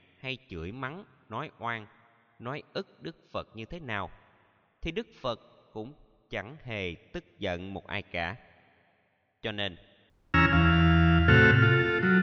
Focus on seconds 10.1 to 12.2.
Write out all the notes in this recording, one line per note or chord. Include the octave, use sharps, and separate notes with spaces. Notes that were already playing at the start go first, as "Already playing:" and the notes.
E2 C#4 G#5 A#5 E6 F6
E2 F5
A2 C3 F#4 A4 F6
F4 A4
F#3